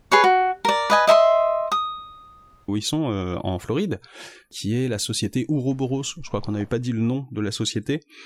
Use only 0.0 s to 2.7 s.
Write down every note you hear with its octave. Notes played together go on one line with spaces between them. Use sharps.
G#4 B4 C#5
F#4
A#4 D5
B4 D#5 G#5
D#5 E5 B5 C6
D#6